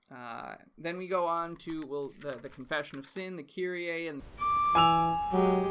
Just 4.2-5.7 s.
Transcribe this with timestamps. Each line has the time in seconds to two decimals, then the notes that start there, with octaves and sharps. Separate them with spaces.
4.39 D6
4.75 E3 G#5 E6 F7
5.33 F#3 G#3 G4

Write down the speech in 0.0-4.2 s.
Uh, then we go on to well the, the Confession of Sin, the Kyrie, and